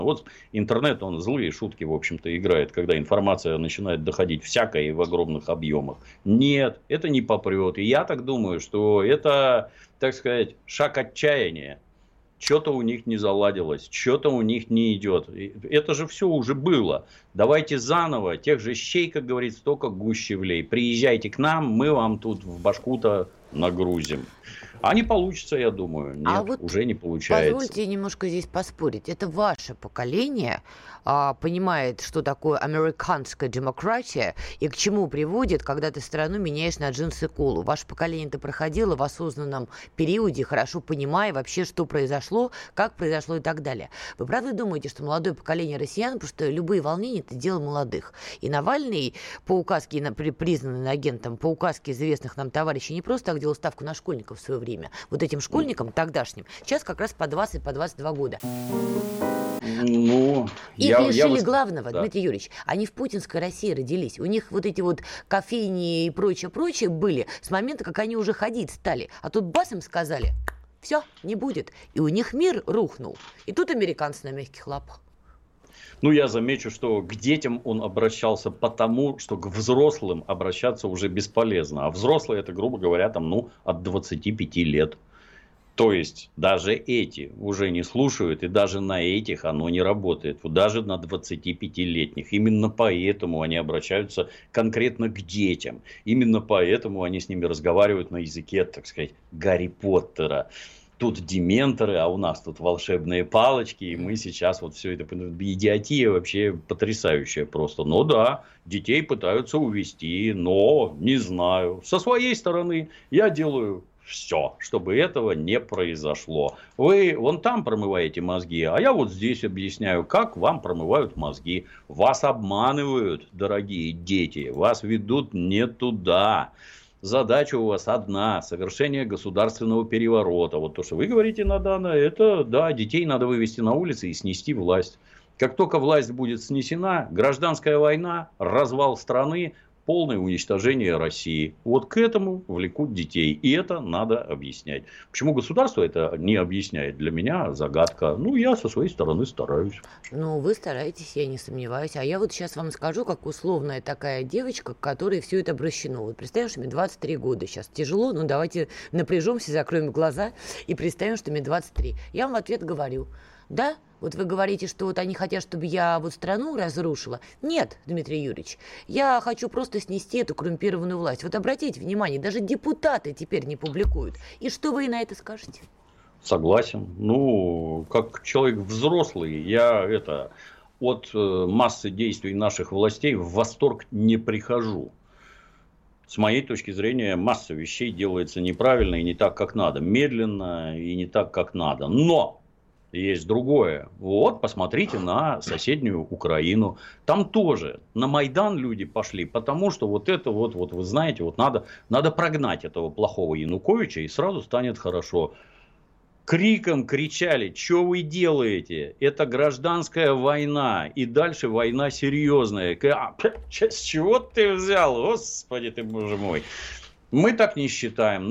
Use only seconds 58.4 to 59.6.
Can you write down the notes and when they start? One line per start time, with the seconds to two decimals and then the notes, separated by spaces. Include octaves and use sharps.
58.43 B2
58.69 G3 A#3
58.95 G#3
59.21 C4 D#4 G4 B4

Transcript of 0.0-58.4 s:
Вот интернет, он злые шутки, в общем-то, играет, когда информация начинает доходить всякое и в огромных объемах. Нет, это не попрет. И я так думаю, что это, так сказать, шаг отчаяния что-то у них не заладилось, что-то у них не идет. Это же все уже было. Давайте заново, тех же щей, как говорится, только гуще влей. Приезжайте к нам, мы вам тут в башку-то нагрузим. А не получится, я думаю. А Нет, а вот уже не получается. Позвольте немножко здесь поспорить. Это ваше поколение а, понимает, что такое американская демократия и к чему приводит, когда ты страну меняешь на джинсы колу. Ваше поколение это проходило в осознанном периоде, хорошо понимая вообще, что произошло, как произошло и так далее. Вы правда думаете, что молодое поколение россиян, потому что любые волнения– это дело молодых. И Навальный по указке, признанный агентом, по указке известных нам товарищей, не просто так делал ставку на школьников в свое время. Вот этим школьникам тогдашним сейчас как раз по 20, по 22 года.